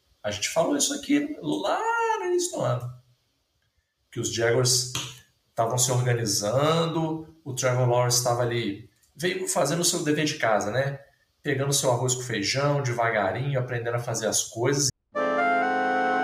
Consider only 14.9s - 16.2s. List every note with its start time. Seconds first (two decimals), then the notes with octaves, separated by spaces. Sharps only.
15.15 G#2 F3 A3 C4 D5
15.37 F5
15.62 F#5